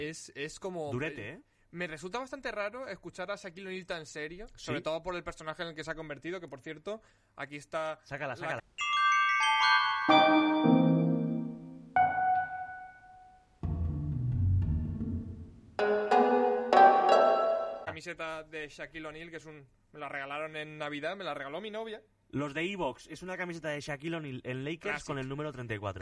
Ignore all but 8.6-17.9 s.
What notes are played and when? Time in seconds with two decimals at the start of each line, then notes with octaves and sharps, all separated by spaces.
8.78 D6 C7 E7 F7
8.93 D6 G6
9.12 C#7
9.29 B6
9.40 A5 G#6 C7 C#7 G7
9.60 A5 B5 C#6 D6 F#6 G6
10.09 D#4 G5 D6
10.64 E3 A#3 C4
11.96 F#5
13.63 E2
13.85 D3
14.12 B2
14.32 F#1
14.62 D#2
14.85 A3
15.00 F2
15.79 G#3
16.11 A#3 B3 G#4
16.73 F#3 G4
17.09 C#5 E5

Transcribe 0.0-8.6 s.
es, es como... Durete, ¿eh? Me resulta bastante raro escuchar a Shaquille O'Neal tan serio, sobre todo por el personaje en el que se ha convertido, que por cierto, aquí está Sácala, la sácala.